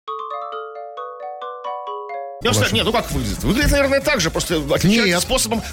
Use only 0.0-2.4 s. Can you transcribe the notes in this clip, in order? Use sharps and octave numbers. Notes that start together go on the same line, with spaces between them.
A4 C#6 D#6
C6 D6
D5 F5 C#6 D#6
D6 E6
A4 D#6 F6
D5 F5
B4 C#6 D#6
D5 F#5
B4 C6 D6
D5 F#5 B5 C#6
G#4 B5 C#6
C#5 F5